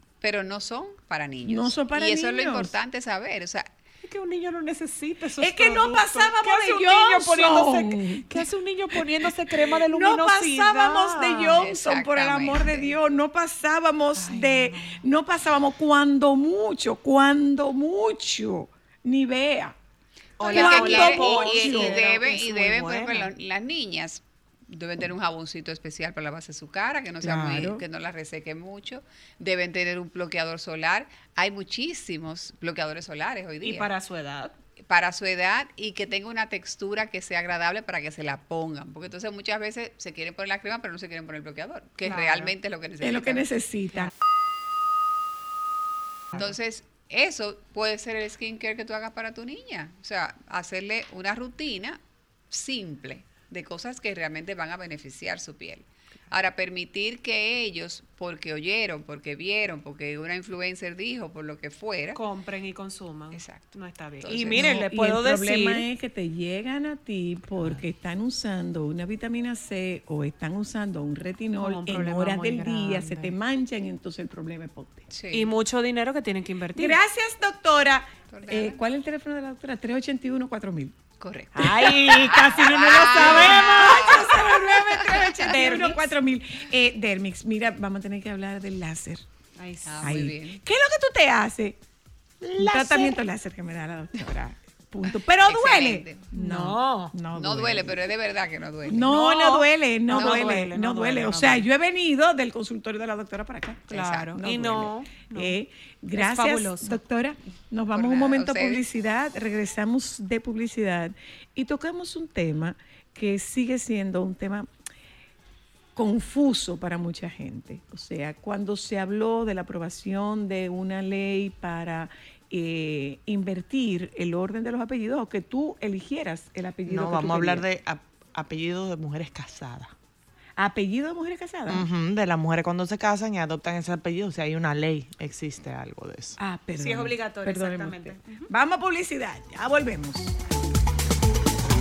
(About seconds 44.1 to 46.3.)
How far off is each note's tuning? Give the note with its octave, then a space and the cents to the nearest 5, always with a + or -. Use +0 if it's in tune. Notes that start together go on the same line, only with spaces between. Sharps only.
D#6 +5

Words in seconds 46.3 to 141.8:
Entonces, eso puede ser el skincare que tú hagas para tu niña. O sea, hacerle una rutina simple de cosas que realmente van a beneficiar su piel. Ahora, permitir que ellos, porque oyeron, porque vieron, porque una influencer dijo, por lo que fuera, compren y consuman. Exacto. No está bien. Entonces, y miren, No, y puedo el decir. problema es que te llegan a ti porque están usando una vitamina C o están usando un retinol un en horas del día, se te manchan y entonces el problema es ponte. Y mucho dinero que tienen que invertir. Gracias, doctora. Eh, ¿Cuál es el teléfono de la doctora? 381-4000. Correcto. Ay, casi no nos lo sabemos. 809-381-4000. Eh, Dermix, mira, vamos a tener que hablar del láser. Ay, sí. Ah, muy bien. ¿Qué es lo que tú te haces? Un tratamiento láser que me da la doctora. Punto. Pero duele. No, no, No duele, pero es de verdad que no duele. No, no, duele, no, no duele, duele, no duele. duele, O sea, yo he venido del consultorio de la doctora para acá. Claro. Y no, no. Eh, gracias, fabuloso. doctora. Nos vamos un momento a publicidad, regresamos de publicidad y tocamos un tema que sigue siendo un tema confuso para mucha gente. O sea, cuando se habló de la aprobación de una ley para eh, invertir el orden de los apellidos o que tú eligieras el apellido. No, que tú vamos a hablar de ap- apellidos de mujeres casadas. apellido de mujeres casadas. De las mujeres cuando se casan y adoptan ese apellido. Si hay una ley, existe algo de eso. Ah, perdón. Sí, es obligatorio, Perdóneme exactamente. Vamos a publicidad, ya volvemos.